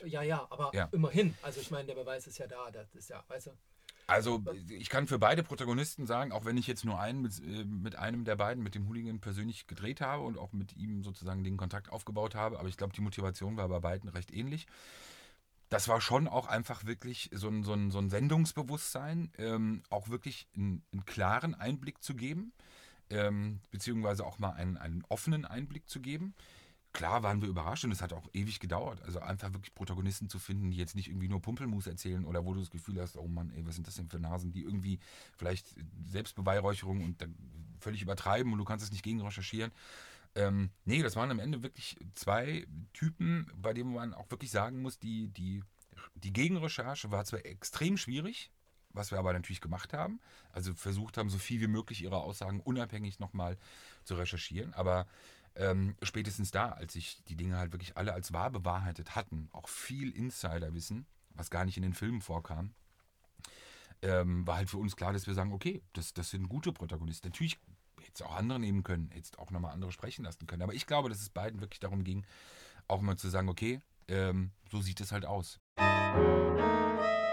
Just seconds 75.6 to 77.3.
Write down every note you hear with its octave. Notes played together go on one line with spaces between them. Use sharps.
G2 E4 D#5 A5 D#6 A#6
E2 C#3 F#3
A3 A#3 D#4
D#5 E5